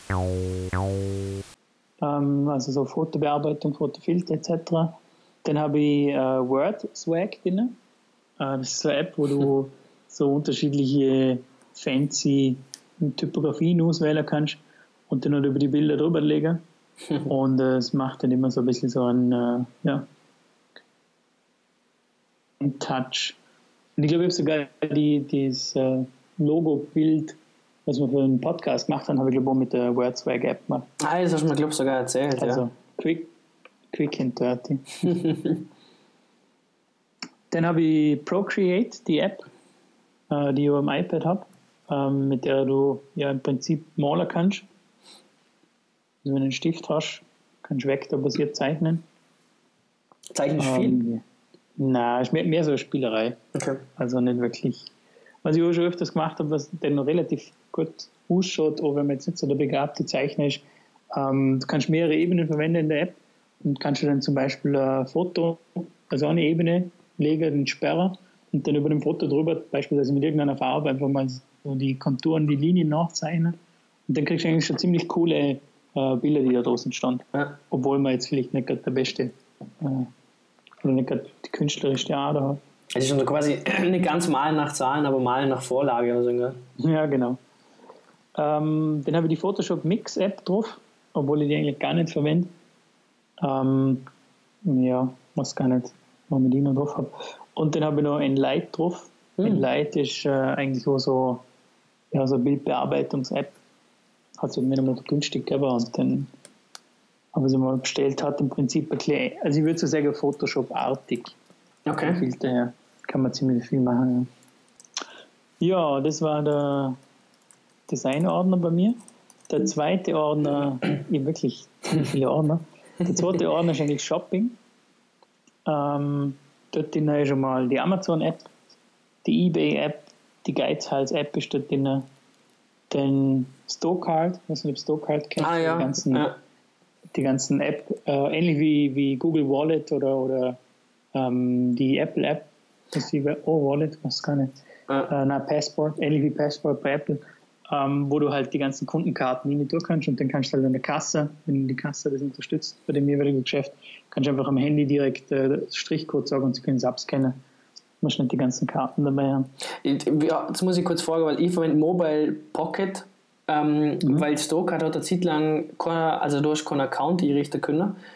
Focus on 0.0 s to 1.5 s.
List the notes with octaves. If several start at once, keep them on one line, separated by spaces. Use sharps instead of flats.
G2
F#2
F#2
G2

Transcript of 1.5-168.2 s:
Ähm, also so Fotobearbeitung, Fotofilter etc. Dann habe ich äh, Word Swag drin. Äh, das ist so eine App, wo du so unterschiedliche fancy Typografien auswählen kannst und dann halt über die Bilder drüber legen. und äh, es macht dann immer so ein bisschen so ein, äh, ja, ein Touch. Und ich glaube, ich habe sogar die, dieses äh, Logo-Bild, was wir für einen Podcast gemacht haben, habe ich glaube auch mit der Word Swag App gemacht. Ah, das hast du mir, glaube ich, sogar erzählt. Also quick, quick and dirty. Dann habe ich Procreate, die App, äh, die ich am iPad habe, ähm, mit der du ja im Prinzip malen kannst. Also wenn du einen Stift hast, kannst du vektorbasiert zeichnen. ja. Zeichnest du viel? Nein, ist mehr, mehr so eine Spielerei. Okay. Also nicht wirklich. Was ich auch schon öfters gemacht habe, was dann noch relativ gut ausschaut, auch wenn man jetzt nicht so der begabte Zeichner ist, ähm, du kannst mehrere Ebenen verwenden in der App und kannst du dann zum Beispiel ein Foto, also eine Ebene legen, den Sperrer und dann über dem Foto drüber, beispielsweise mit irgendeiner Farbe, einfach mal so die Konturen, die Linien nachzeichnen. Und dann kriegst du eigentlich schon ziemlich coole äh, Bilder, die da draußen standen. Ja. Obwohl man jetzt vielleicht nicht gerade der beste äh, oder nicht gerade die künstlerische Ader hat. Es ist also quasi nicht ganz malen nach Zahlen, aber malen nach Vorlage oder so. Gell? Ja, genau. Ähm, dann habe ich die Photoshop Mix App drauf, obwohl ich die eigentlich gar nicht verwende. Ähm, ja, was gar nicht, warum ich die noch drauf habe. Und dann habe ich noch ein Light drauf. Hm. Ein Light ist äh, eigentlich auch so, ja, so eine Bildbearbeitungs-App. Hat es mir nochmal günstig gegeben und dann habe ich sie mal bestellt, hat im Prinzip ein also ich würde so sagen Photoshop-artig. Okay. Filter her. Kann man ziemlich viel machen. Ja, ja das war der Designordner bei mir. Der zweite Ordner, ich habe wirklich viele Ordner. Der zweite Ordner ist eigentlich Shopping. Ähm, dort drin ist schon mal die Amazon-App, die eBay-App, die Geizhals-App ist dort drin. Dann Stokart, ich weiß nicht, ob Stokart kennt. Ah ja. Die ganzen, ja. die ganzen App, äh, ähnlich wie, wie Google Wallet oder, oder ähm, die Apple App, das ist die oh, Wallet, was gar nicht. Ja. Äh, na, Passport, ähnlich wie Passport bei Apple, ähm, wo du halt die ganzen Kundenkarten in die durch kannst und dann kannst du halt an der Kasse, wenn die Kasse das unterstützt bei dem jeweiligen Geschäft, kannst du einfach am Handy direkt äh, Strichcode sagen und sie können es abscannen. Du musst nicht die ganzen Karten dabei haben. Ich- Ja, jetzt muss ich kurz fragen, weil ich verwende Mobile Pocket, ähm, weil Stokart hat eine Zeit lang, keine, also du hast keinen Account einrichten können.